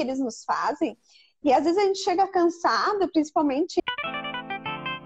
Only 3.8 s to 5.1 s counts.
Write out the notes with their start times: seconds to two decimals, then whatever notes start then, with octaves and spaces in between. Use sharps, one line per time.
3.88 B4
3.98 D5
4.03 E3 A3 C4 E5
4.14 D5
4.24 D5
4.34 B4
4.50 G4
4.66 D3 F3 A3 C4 A4
4.86 C5